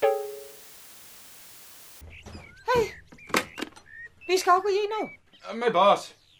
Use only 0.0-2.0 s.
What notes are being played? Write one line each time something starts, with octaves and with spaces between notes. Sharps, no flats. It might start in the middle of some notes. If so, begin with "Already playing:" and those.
G#4 A4 C#5 G5